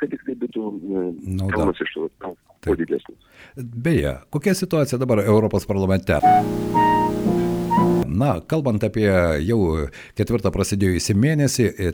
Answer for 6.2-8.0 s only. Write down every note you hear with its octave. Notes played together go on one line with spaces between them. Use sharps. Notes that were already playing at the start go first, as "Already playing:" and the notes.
A#2 F3 G#3 D#4 F#5
A#2 F3 G#3 D#4 A#5
A#1 A#2 F3 B3 F4
A#5
A#1 A#2 F3 B3 F4 B5